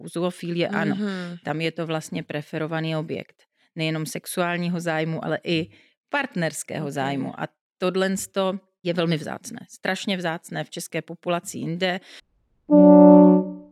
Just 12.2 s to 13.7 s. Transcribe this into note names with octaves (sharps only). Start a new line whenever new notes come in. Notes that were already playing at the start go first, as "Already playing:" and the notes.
F#3 D4